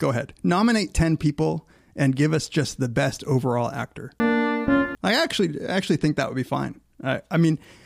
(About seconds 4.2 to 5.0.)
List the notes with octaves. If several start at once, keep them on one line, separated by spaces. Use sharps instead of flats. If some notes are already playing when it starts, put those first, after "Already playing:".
Already playing: A#3 D4
C#4 F4